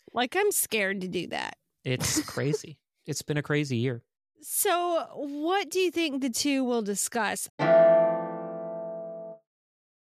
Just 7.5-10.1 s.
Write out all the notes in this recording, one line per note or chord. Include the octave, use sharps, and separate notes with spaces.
E3 F3 A3 C4 D4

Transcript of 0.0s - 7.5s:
Like, I'm scared to do that. It's crazy. it's been a crazy year. So, what do you think the two will discuss?